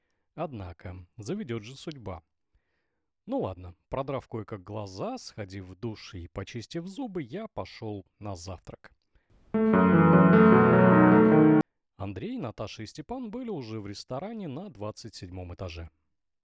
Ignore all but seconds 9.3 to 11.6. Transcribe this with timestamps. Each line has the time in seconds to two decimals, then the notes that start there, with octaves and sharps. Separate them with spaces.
9.54 A3
9.73 F#2
9.93 E3
10.13 F#2
10.33 A3
10.52 B2
10.73 F#3
10.92 D#4
11.12 A3
11.32 D#3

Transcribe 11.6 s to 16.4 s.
Андрей, Наташа и Степан были уже в ресторане на 27 этаже.